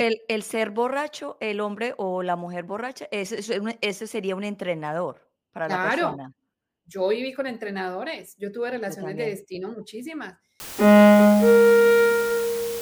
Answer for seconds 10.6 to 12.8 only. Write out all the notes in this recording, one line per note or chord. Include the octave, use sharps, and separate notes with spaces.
G#3
A#4